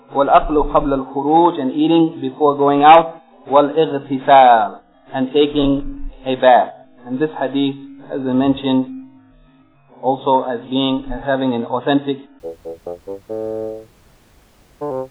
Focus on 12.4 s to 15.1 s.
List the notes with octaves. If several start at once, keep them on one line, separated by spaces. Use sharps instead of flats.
E2
E2
F2
G2
A2
D3
C3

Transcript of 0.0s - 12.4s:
wal-aqlu qabla al-khuruj, and eating before going out, wal-ightisal, and taking a bath. And this hadith, as I mentioned, also as being, as having an authentic